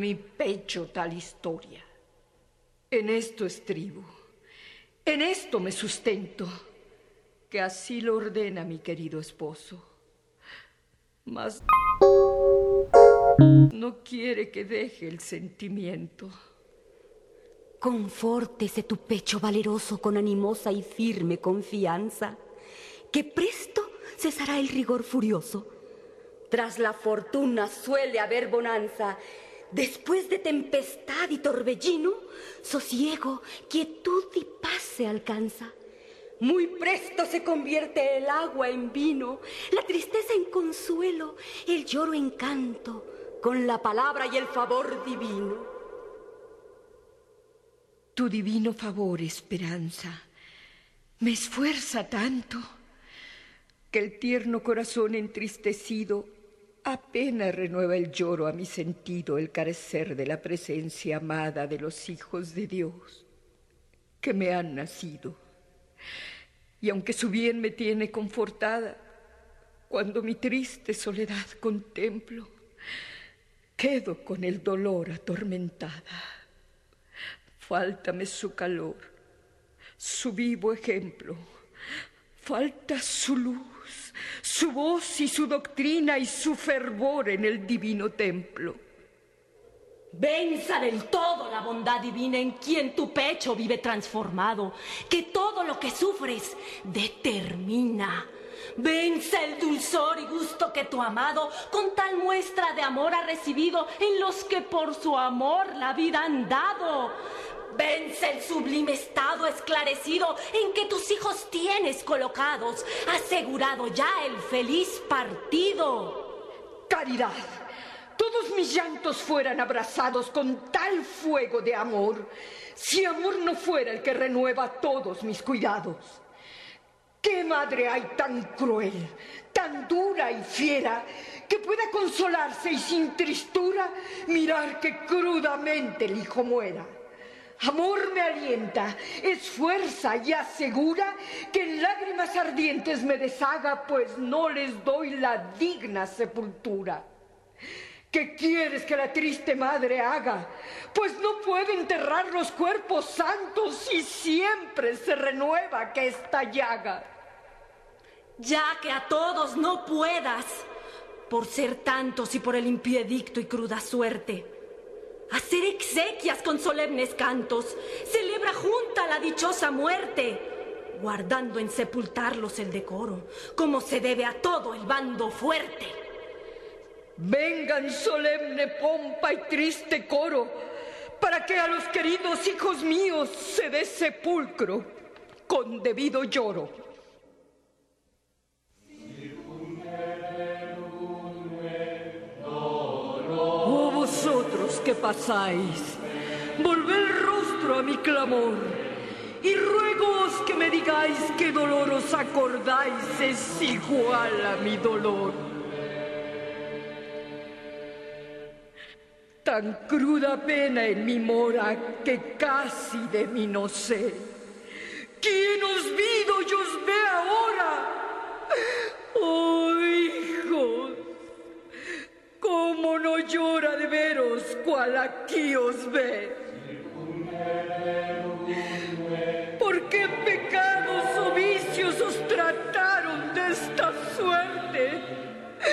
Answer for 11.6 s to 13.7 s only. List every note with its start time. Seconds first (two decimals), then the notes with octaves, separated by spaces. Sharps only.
11.69 C6 D#6
12.02 G4 C#5
12.94 G#4 A#4 C#5 F5
13.39 C#3 D#4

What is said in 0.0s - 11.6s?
mi pecho tal historia. En esto estribo, en esto me sustento, que así lo ordena mi querido esposo, mas